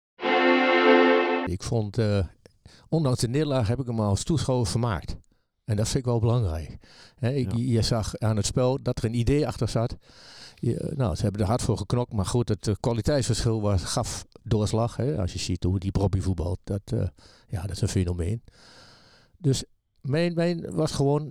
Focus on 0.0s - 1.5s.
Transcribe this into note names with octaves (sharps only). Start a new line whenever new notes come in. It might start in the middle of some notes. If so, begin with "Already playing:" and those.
C4 D4 F4 F#4 A4